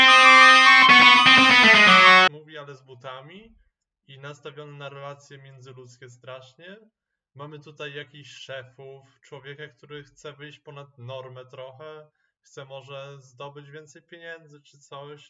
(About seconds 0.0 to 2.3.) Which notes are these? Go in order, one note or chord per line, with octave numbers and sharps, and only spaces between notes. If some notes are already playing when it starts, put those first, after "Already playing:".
Already playing: C4
D#6
D6
D#6
C#6
B3 C#6
B3
D#6
C4
C4
B3
A3
G#3
F#3 D6
C#6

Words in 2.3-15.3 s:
movie, ale z butami i nastawiony na relacje międzyludzkie strasznie. Mamy tutaj jakichś szefów, człowieka, który chce wyjść ponad normę trochę, chce może zdobyć więcej pieniędzy czy coś,